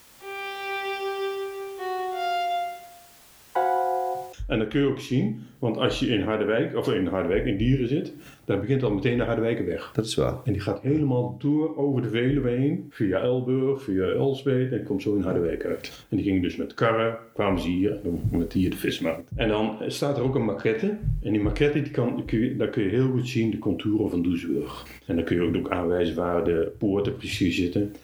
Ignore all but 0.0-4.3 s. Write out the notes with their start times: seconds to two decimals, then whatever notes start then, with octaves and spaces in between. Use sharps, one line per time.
0.24 G4
1.79 F#4
2.14 F5
3.55 F#4 C5 F5 F#5 G#5 B5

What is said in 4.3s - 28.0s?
En dat kun je ook zien, want als je in Harderwijk, of in Harderwijk, in Dieren zit, dan begint al meteen de Harderwijkerweg. Dat is waar. En die gaat helemaal door over de Veluwe heen, via Elburg, via Elsbeet en komt zo in Harderwijk uit. En die gingen dus met karren, kwamen ze hier, en dan met hier de vismarkt. En dan staat er ook een maquette. En die maquette, die kan, kun je, daar kun je heel goed zien de contouren van Doesburg. En dan kun je ook, aanwijzen waar de poorten precies zitten.